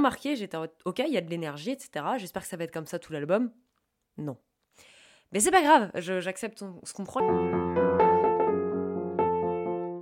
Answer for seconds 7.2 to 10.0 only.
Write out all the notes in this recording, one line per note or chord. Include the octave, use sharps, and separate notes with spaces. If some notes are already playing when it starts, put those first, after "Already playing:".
Already playing: F#3 A4
F2
F2
F#2 B4
F3 A4
F3 A4
A4
F#2 G#4
F#2
F3
F2 A4
F3
F3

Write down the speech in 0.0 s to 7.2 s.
marqué. J'étais ok, il y a de l'énergie, etc. J'espère que ça va être comme ça tout l'album. Non. Mais c'est pas grave, j'accepte ce qu'on prend,